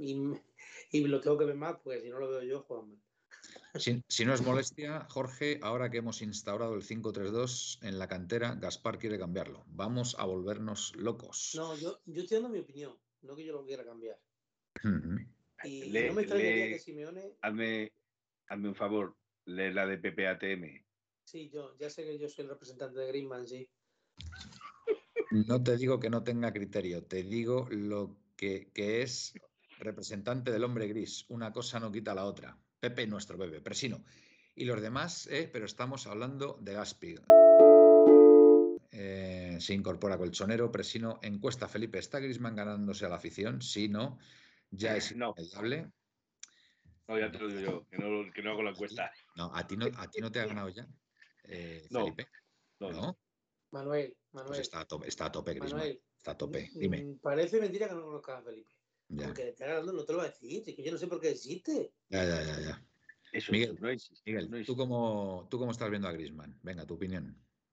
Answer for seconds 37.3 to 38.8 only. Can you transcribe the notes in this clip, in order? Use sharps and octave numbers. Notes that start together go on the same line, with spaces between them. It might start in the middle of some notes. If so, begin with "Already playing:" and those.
Already playing: D4 F4 A4 E5
D4 F4 A4
D4 F4 A4